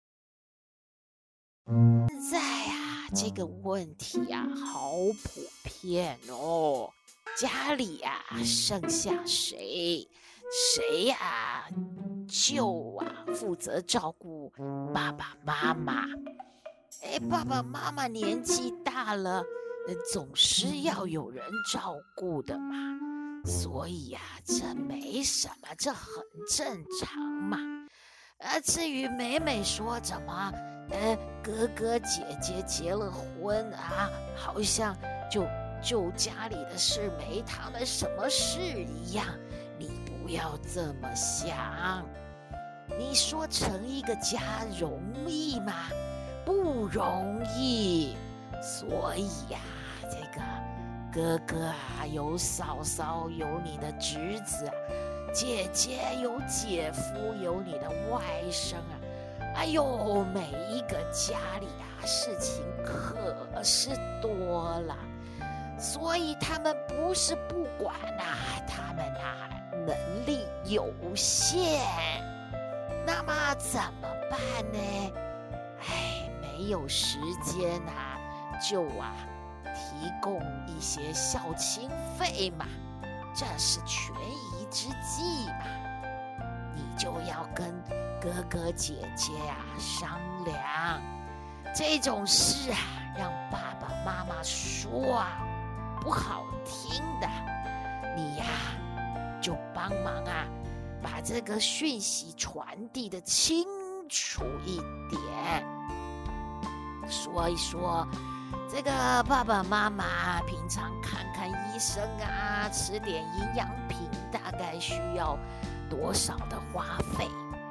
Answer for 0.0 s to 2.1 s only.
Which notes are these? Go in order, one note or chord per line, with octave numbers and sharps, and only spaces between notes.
A#2